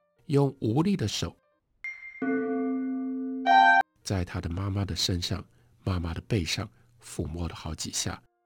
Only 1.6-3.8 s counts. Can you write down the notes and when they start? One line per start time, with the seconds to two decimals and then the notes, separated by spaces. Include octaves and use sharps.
1.84 C7
2.22 C4 A4
3.47 F5 G5 A5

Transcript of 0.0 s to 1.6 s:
用无力的手